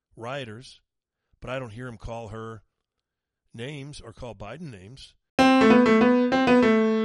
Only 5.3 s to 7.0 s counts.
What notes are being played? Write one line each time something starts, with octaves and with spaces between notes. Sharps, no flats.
C4
A3
B3
A3
B3
C4
B3
A3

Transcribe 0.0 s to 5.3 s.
rioters, but I don't hear him call her names or call Biden names.